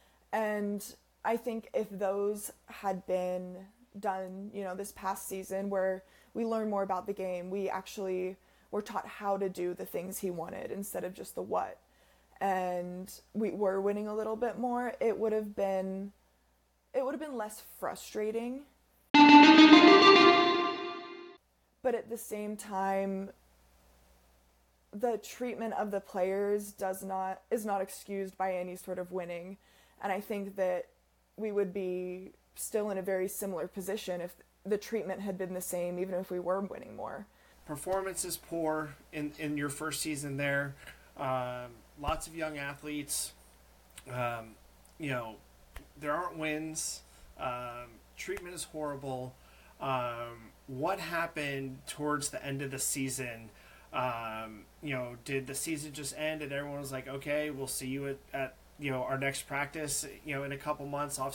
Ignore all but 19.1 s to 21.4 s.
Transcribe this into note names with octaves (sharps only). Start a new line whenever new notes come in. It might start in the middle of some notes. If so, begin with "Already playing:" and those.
D4
D4
D#4
D#4
F4
G4
G4
F4